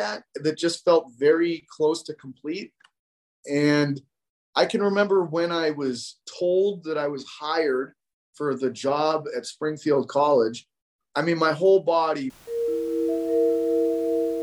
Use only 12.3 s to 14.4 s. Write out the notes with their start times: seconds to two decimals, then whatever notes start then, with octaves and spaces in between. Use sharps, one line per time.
12.47 A#4
12.68 E4
12.88 E4
13.08 E5
13.29 A#4
13.50 E4
13.70 E4
13.89 E5
14.11 A#4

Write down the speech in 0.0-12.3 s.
at that just felt very close to complete and i can remember when i was told that i was hired for the job at springfield college i mean my whole body